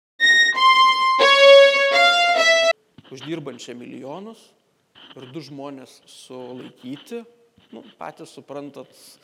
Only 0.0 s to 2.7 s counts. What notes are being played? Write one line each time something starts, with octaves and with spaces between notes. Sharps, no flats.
A#6
C6
C#5
F5
E5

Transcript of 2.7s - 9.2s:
uždirbančią milijonus ir du žmonės sulaikyti, nu, patys suprantat,